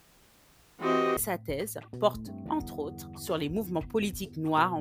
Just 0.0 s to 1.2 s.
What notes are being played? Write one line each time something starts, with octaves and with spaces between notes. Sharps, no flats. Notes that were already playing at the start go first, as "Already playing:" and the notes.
E3 C4 F#4 G4 D#5